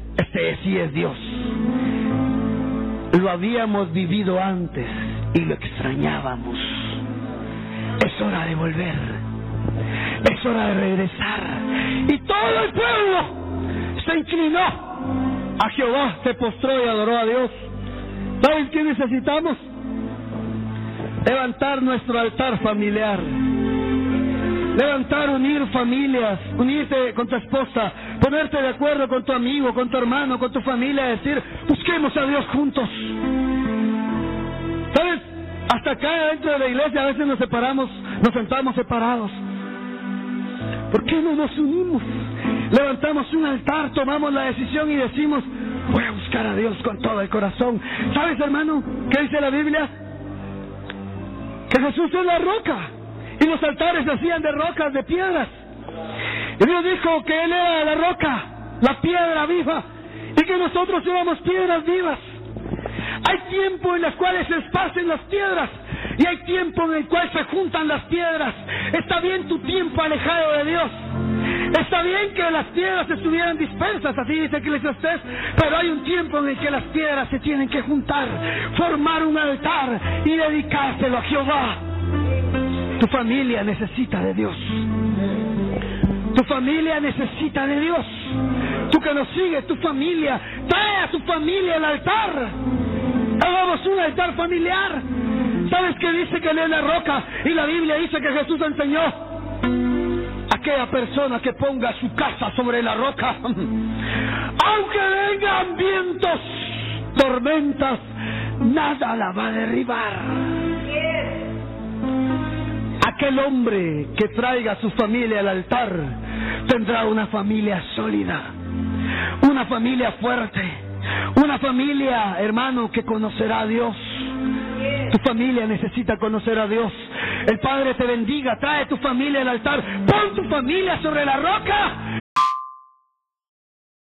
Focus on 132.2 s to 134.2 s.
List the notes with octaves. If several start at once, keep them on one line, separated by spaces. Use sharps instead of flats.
C6 D6